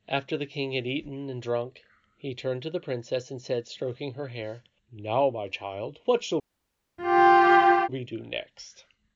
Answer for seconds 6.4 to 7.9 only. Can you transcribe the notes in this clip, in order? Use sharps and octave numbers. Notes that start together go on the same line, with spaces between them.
F4 G4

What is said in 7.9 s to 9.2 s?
we do next?